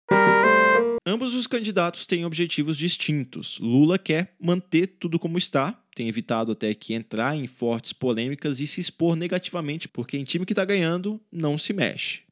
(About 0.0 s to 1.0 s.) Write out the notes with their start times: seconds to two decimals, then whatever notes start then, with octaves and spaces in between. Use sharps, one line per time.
0.11 G3 A#4
0.27 G3
0.43 A3 C5
0.75 A#3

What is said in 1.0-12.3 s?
Ambos os candidatos têm objetivos distintos. Lula quer manter tudo como está, tem evitado até que entrar em fortes polêmicas e se expor negativamente, porque em time que está ganhando não se mexe.